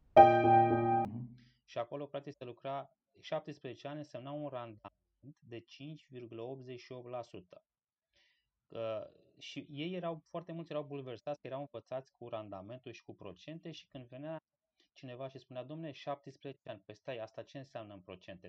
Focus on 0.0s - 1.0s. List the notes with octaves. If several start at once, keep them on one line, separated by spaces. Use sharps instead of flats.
A#2 D#5 G5
A#2
A#2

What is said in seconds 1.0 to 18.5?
Uh-huh. Și acolo, practic, se lucra 17 ani însemna un randament de 5,88%. Uh, și ei erau, foarte mulți erau bulversați, că erau învățați cu randamentul și cu procente și când venea cineva și spunea, domne, 17 ani, păi stai, asta ce înseamnă în procente?